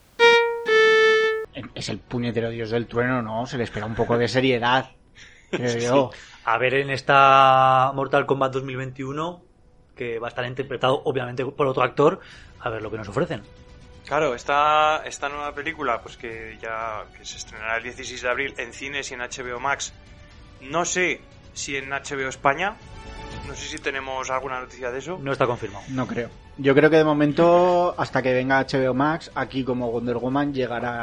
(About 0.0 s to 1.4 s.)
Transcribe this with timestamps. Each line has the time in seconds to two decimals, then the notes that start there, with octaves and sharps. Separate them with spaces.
0.20 A#4
0.68 A4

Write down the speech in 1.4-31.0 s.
es el puñetero dios del trueno, ¿no? Se le espera un poco de seriedad. creo yo. A ver en esta Mortal Kombat 2021, que va a estar interpretado obviamente por otro actor, a ver lo que nos ofrecen. Claro, esta, esta nueva película, pues que ya que se estrenará el 16 de abril en cines y en HBO Max. No sé si en HBO España. No sé si tenemos alguna noticia de eso. No está confirmado. No creo. Yo creo que de momento, hasta que venga HBO Max, aquí como Wonder Woman llegará